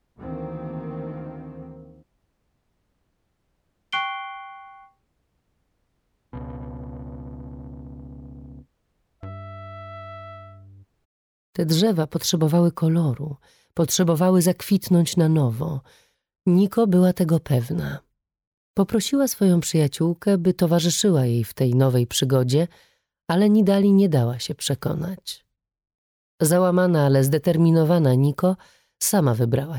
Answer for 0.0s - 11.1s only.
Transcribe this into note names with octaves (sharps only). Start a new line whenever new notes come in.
D2 D#3 E3 A#3 C4
G5 C#6 F#6 C7 D7 G7
C#2 B2
G2 E5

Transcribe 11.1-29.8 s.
Te drzewa potrzebowały koloru, potrzebowały zakwitnąć na nowo. Niko była tego pewna. Poprosiła swoją przyjaciółkę, by towarzyszyła jej w tej nowej przygodzie, ale Nidali nie dała się przekonać. Załamana, ale zdeterminowana Niko sama wybrała